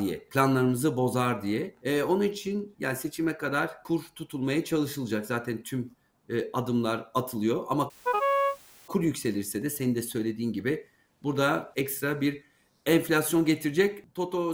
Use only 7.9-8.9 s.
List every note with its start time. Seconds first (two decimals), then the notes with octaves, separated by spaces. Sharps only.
8.07 B4
8.14 G#4
8.21 C#5